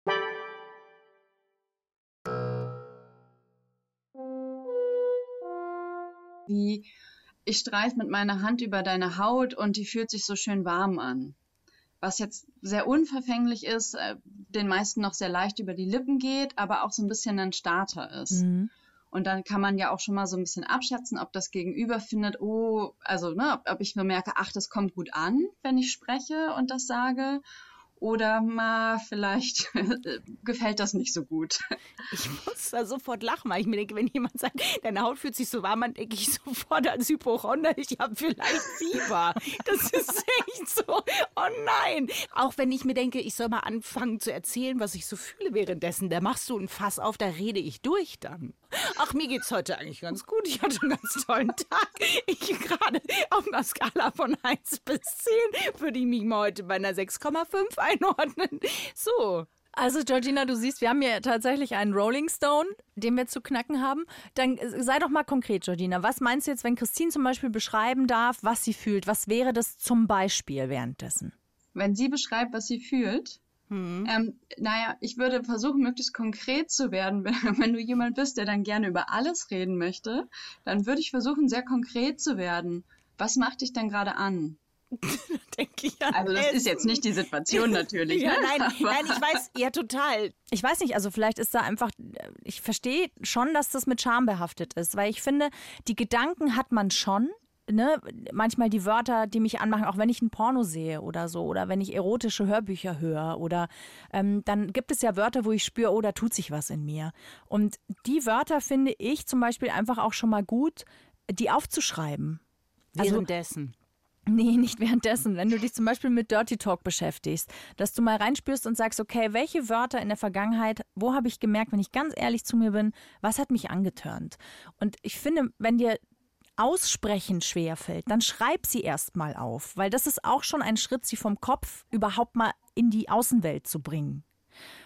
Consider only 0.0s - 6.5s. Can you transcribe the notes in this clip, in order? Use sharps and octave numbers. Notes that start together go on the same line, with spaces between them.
G4 A4 D5 G5 B5
B1
C4
B4
F4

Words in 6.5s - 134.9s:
wie, ich streife mit meiner Hand über deine Haut und die fühlt sich so schön warm an. Was jetzt sehr unverfänglich ist, äh, den meisten noch sehr leicht über die Lippen geht, aber auch so ein bisschen ein Starter ist. Und dann kann man ja auch schon mal so ein bisschen abschätzen, ob das Gegenüber findet, oh, also ne, ob, ob ich nur merke, ach, das kommt gut an, wenn ich spreche und das sage. Oder mal vielleicht gefällt das nicht so gut. Ich muss da sofort lachen, weil ich mir denke, wenn jemand sagt, deine Haut fühlt sich so warm an, denke ich sofort als Hypochonder, ich habe vielleicht Fieber. Das ist echt so, oh nein. Auch wenn ich mir denke, ich soll mal anfangen zu erzählen, was ich so fühle währenddessen, da machst du ein Fass auf, da rede ich durch dann. Ach, mir geht's heute eigentlich ganz gut. Ich hatte einen ganz tollen Tag. Ich gerade auf einer Skala von 1 bis 10 würde ich mich mal heute bei einer 6,5 einordnen. So. Also Georgina, du siehst, wir haben hier tatsächlich einen Rolling Stone, den wir zu knacken haben. Dann äh, sei doch mal konkret, Georgina. Was meinst du jetzt, wenn Christine zum Beispiel beschreiben darf, was sie fühlt? Was wäre das zum Beispiel währenddessen? Wenn sie beschreibt, was sie fühlt, hm. ähm, naja, ich würde versuchen, möglichst konkret zu werden. Wenn, du jemand bist, der dann gerne über alles reden möchte, dann würde ich versuchen, sehr konkret zu werden. Was macht dich denn gerade an? denke ich an Also das Essen. ist jetzt nicht die Situation natürlich. ja, ne? nein, nein, ich weiß, ja total. Ich weiß nicht, also vielleicht ist da einfach, ich verstehe schon, dass das mit Scham behaftet ist, weil ich finde, die Gedanken hat man schon, Ne, manchmal die Wörter, die mich anmachen, auch wenn ich ein Porno sehe oder so, oder wenn ich erotische Hörbücher höre, oder ähm, dann gibt es ja Wörter, wo ich spüre, oh, da tut sich was in mir. Und die Wörter finde ich zum Beispiel einfach auch schon mal gut, die aufzuschreiben. Also Währenddessen. Also, Nee, nicht währenddessen. Wenn du dich zum Beispiel mit Dirty Talk beschäftigst, dass du mal reinspürst und sagst, okay, welche Wörter in der Vergangenheit, wo habe ich gemerkt, wenn ich ganz ehrlich zu mir bin, was hat mich angetörnt? Und ich finde, wenn dir Aussprechen schwerfällt, dann schreib sie erst mal auf, weil das ist auch schon ein Schritt, sie vom Kopf überhaupt mal in die Außenwelt zu bringen.